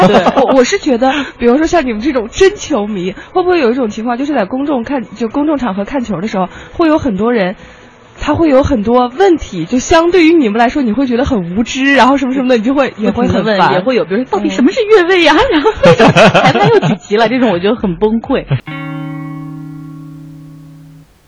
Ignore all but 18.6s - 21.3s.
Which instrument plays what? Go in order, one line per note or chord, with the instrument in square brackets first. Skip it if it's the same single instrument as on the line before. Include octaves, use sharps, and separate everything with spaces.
[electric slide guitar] D#3 C#4